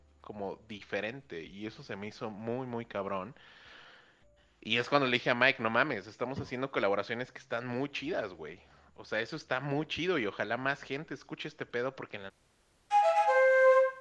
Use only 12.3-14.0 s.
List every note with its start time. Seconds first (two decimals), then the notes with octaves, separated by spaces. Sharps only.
12.92 G#5
13.04 E5
13.15 G#5
13.27 C5